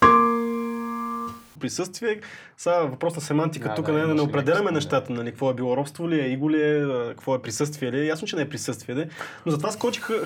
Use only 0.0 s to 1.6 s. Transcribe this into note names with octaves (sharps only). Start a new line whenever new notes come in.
A#3 C6 D6 G#6